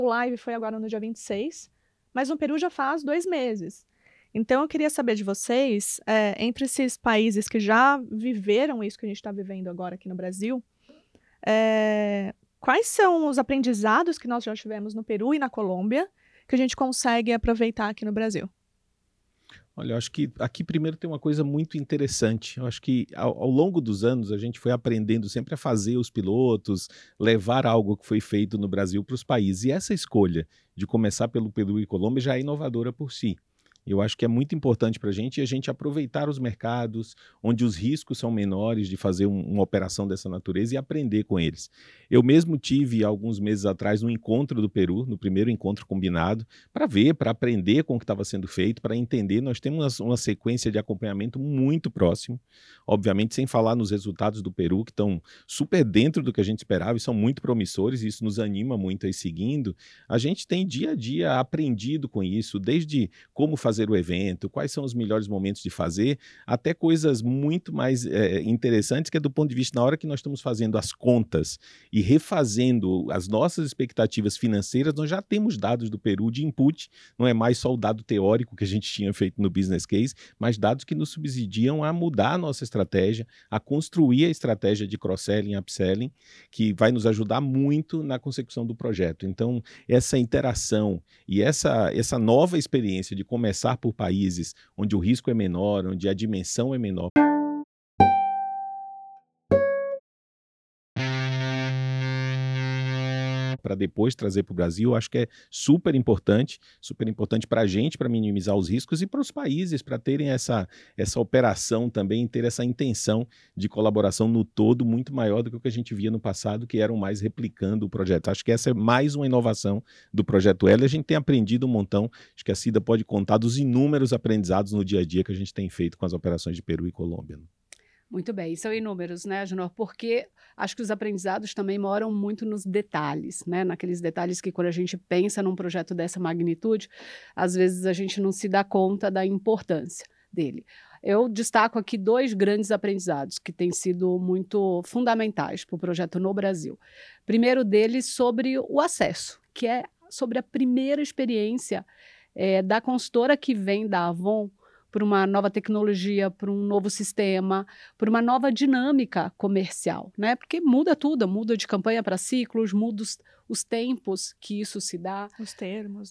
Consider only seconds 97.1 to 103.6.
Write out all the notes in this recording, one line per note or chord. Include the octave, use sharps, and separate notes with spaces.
D4
G5
C#5
C3 C4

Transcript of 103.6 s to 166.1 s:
para depois trazer para o Brasil, acho que é super importante, super importante para a gente, para minimizar os riscos e para os países, para terem essa, essa operação também, ter essa intenção de colaboração no todo muito maior do que o que a gente via no passado, que eram mais replicando o projeto. Acho que essa é mais uma inovação do projeto L. A gente tem aprendido um montão, acho que a Cida pode contar dos inúmeros aprendizados no dia a dia que a gente tem feito com as operações de Peru e Colômbia. Muito bem, são inúmeros, né, Junor? Porque acho que os aprendizados também moram muito nos detalhes, né? Naqueles detalhes que quando a gente pensa num projeto dessa magnitude, às vezes a gente não se dá conta da importância dele. Eu destaco aqui dois grandes aprendizados que têm sido muito fundamentais para o projeto no Brasil. Primeiro deles sobre o acesso, que é sobre a primeira experiência é, da consultora que vem da Avon por uma nova tecnologia, por um novo sistema, por uma nova dinâmica comercial, né? Porque muda tudo, muda de campanha para ciclos, muda os, os, tempos que isso se dá. Os termos,